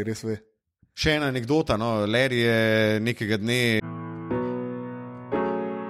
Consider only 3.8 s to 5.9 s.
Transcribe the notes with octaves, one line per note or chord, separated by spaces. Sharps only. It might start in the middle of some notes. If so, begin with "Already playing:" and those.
Already playing: A2 E3 B3
B2 F#3 B3
F#3 A3 C#4 G#4 C#5